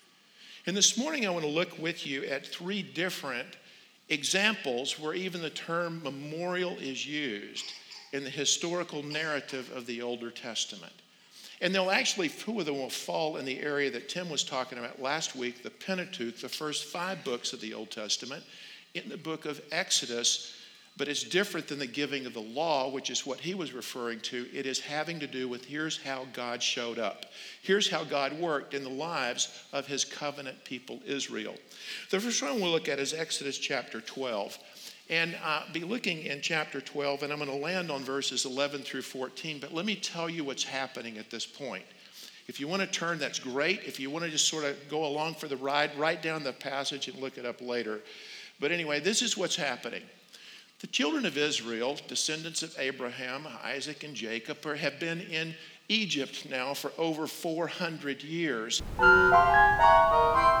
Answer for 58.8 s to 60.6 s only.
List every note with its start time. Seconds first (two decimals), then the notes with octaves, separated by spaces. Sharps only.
58.99 F#3 B4 A5 F6
59.32 G4 F5 C6
59.50 G#5 G#6
59.79 E5 F#5 G#5 A#5 C#6
60.11 A#4 D#5
60.35 E4 G5 C6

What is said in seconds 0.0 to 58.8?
And this morning, I want to look with you at three different examples where even the term memorial is used in the historical narrative of the Older Testament. And they'll actually, two of them will fall in the area that Tim was talking about last week the Pentateuch, the first five books of the Old Testament. In the book of Exodus, but it's different than the giving of the law, which is what he was referring to. It is having to do with here's how God showed up. Here's how God worked in the lives of his covenant people, Israel. The first one we'll look at is Exodus chapter 12. And uh, be looking in chapter 12, and I'm going to land on verses 11 through 14. But let me tell you what's happening at this point. If you want to turn, that's great. If you want to just sort of go along for the ride, write down the passage and look it up later. But anyway, this is what's happening. The children of Israel, descendants of Abraham, Isaac, and Jacob, have been in Egypt now for over 400 years.